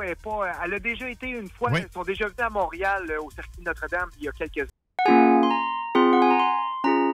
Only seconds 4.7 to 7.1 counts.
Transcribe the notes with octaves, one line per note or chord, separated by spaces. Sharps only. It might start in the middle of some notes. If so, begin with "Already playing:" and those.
F#5
A#3 C#4 F4 G#4 G#5
C6
A#5
C4 F4 G#4 C6
F#5
G#5
A#5
C6
C#4 F4 G#4 A#5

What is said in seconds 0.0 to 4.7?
Elle, est pas, elle a déjà été une fois. Oui. Ils sont déjà venus à Montréal, euh, au circuit de Notre-Dame, il y a quelques